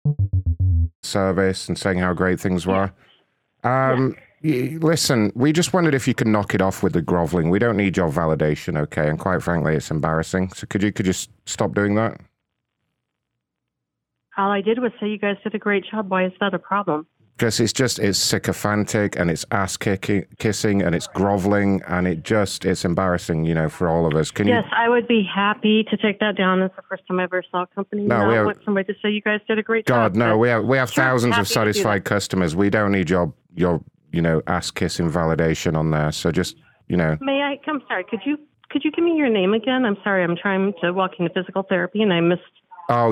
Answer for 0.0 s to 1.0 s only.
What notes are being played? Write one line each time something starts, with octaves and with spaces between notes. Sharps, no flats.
D3
G2
F#2
E2
F#2
E2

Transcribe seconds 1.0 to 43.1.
service and saying how great things were. Um, y- listen, we just wondered if you could knock it off with the groveling. We don't need your validation, okay? And quite frankly, it's embarrassing. So could you could you stop doing that? All I did was say you guys did a great job. Why is that a problem? Because it's just it's sycophantic and it's ass kicking, kissing and it's groveling and it just it's embarrassing, you know, for all of us. Can yes, you? Yes, I would be happy to take that down. It's the first time I ever saw a company. No, we have- somebody to say you guys did a great God, job. God, no, we have we have Sure, thousands of to do that. satisfied customers. We don't need your your you know ass kissing validation on there. So just you know, May I? I'm sorry. Could you could you give me your name again? I'm sorry. I'm trying to walk into physical therapy and I missed. oh